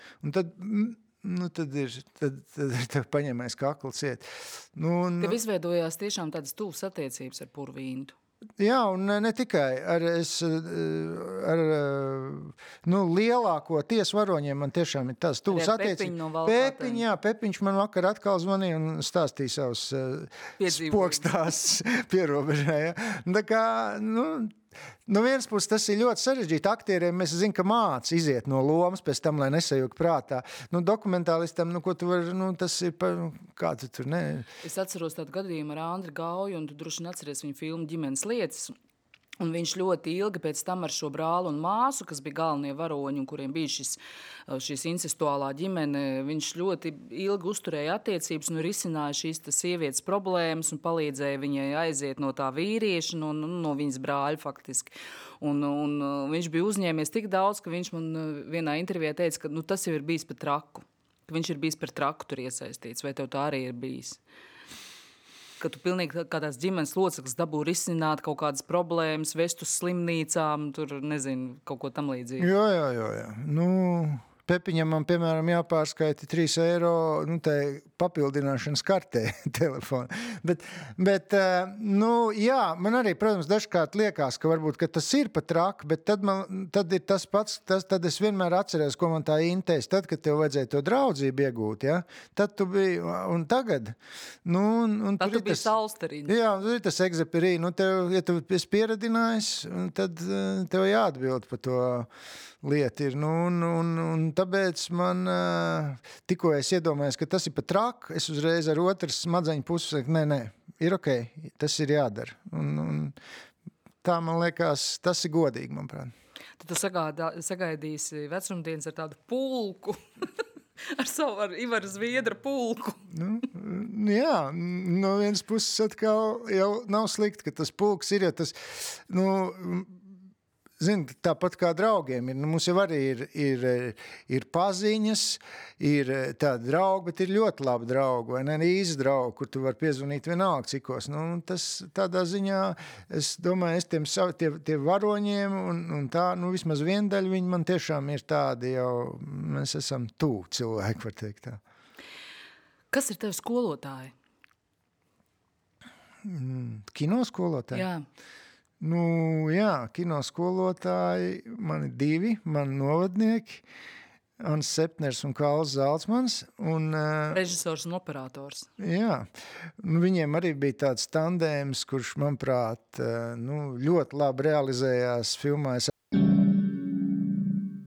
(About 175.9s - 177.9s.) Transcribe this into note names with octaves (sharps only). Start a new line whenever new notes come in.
C#3 E3 F#3 G3 A3 C#4